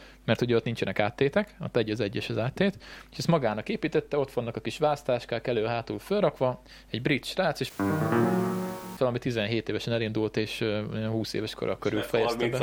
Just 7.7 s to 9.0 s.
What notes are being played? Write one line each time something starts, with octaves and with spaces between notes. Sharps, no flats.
G2
D#3
A2
A#2
F#3